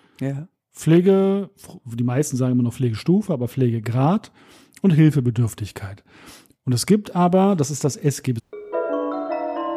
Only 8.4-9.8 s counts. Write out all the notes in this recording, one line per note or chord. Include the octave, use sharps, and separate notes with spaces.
G#4
F4 A4 B4 D5 E5
D4 C#6
F#5 E6
E4 D#5 F5 A#5
E4 D5 A5 C6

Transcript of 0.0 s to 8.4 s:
Ja. Pflege, die meisten sagen immer noch Pflegestufe, aber Pflegegrad und Hilfebedürftigkeit. Und es gibt aber, das ist das SGB,